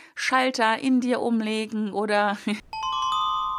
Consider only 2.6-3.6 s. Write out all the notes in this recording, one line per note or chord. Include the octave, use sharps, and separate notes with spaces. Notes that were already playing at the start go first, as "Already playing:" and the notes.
A5
C6
D6
C6
D#6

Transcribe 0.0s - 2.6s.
Schalter in dir umlegen oder